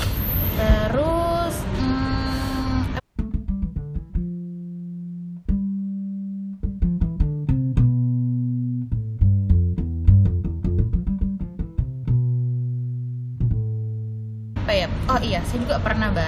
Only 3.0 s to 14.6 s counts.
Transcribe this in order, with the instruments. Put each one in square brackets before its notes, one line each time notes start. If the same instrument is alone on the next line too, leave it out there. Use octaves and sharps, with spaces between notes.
[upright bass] A3
A3
G3
E3
D3
E3
F3
G3
G3
F3
E3
D3
C3
B2
A2
G2
F2
E2
G2
F2
E2
F2
A2
F3
G3
G3
F3
E3
C3
B2
B2
A2